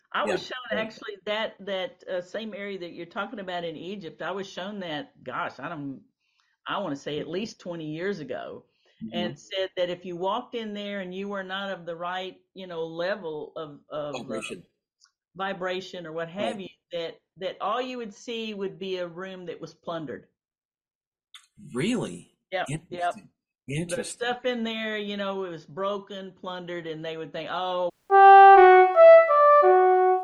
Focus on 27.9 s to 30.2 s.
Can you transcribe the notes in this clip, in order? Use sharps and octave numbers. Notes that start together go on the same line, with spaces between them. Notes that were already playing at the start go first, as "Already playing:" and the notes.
G4
F#4
E5
D5
F#4